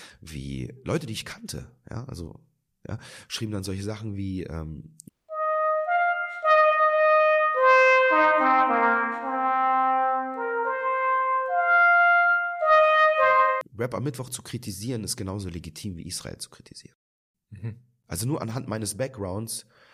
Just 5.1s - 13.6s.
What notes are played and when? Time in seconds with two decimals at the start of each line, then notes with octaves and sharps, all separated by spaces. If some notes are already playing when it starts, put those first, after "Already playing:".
5.31 D#5
5.86 F5
6.43 D#5
6.72 D#5
7.55 C5
8.11 D#4
8.40 C4
8.69 A#3
9.24 C4
10.36 A#4
10.65 C5
11.50 F5
12.62 D#5
13.18 C5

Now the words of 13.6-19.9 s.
Rap am Mittwoch zu kritisieren ist genauso legitim wie Israel zu kritisieren. Mhm. Also nur anhand meines Backgrounds